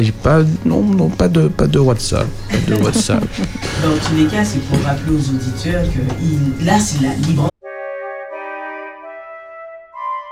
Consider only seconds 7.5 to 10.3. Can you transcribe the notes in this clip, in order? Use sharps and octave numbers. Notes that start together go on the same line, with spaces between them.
G4 C#5 D#5
D#4 G4 D5 B5
E5
D5 B5 C6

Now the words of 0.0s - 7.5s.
et j'ai Pas, non, non, pas de, pas de WhatsApp. Pas de WhatsApp. Dans tous les cas, c'est pour rappeler aux auditeurs que il- là, c'est la libre